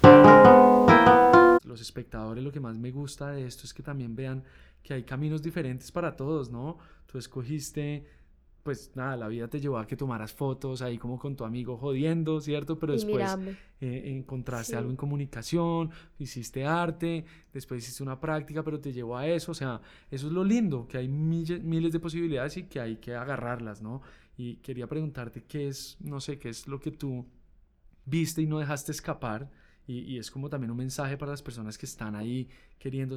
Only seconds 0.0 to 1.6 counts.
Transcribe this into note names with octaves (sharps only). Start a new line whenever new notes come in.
D3 G3 C4 G4
G#3 A#4
B3
A#3 E4 G5
B3
F4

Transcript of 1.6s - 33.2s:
los espectadores lo que más me gusta de esto es que también vean que hay caminos diferentes para todos, ¿no? Tú escogiste pues nada, la vida te llevó a que tomaras fotos ahí como con tu amigo jodiendo, ¿cierto? Pero después eh, encontraste algo en comunicación, hiciste arte, después hiciste una práctica, pero te llevó a eso, o sea, eso es lo lindo, que hay miles de posibilidades y que hay que agarrarlas, ¿no? Y quería preguntarte qué es, no sé, qué es lo que tú viste y no dejaste escapar. Y, es como también un mensaje para las personas que están ahí queriendo